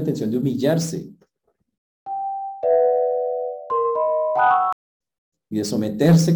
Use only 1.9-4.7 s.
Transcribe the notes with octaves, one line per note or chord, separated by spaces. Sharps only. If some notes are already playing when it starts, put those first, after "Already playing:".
G5
B4 D5 E5 F#5
A#4 C6
D#5 B5
F#5 G5 A5 B5 D#6 F#6
C#6 E6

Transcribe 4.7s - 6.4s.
y de someterse